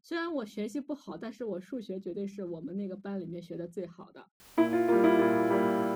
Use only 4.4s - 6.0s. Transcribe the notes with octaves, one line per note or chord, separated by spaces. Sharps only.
A#2 E4
F4
G3 A#3 F4
E4
A#2 F4
G3 A#3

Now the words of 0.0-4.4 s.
虽然我学习不好，但是我数学绝对是我们那个班里面学的最好的。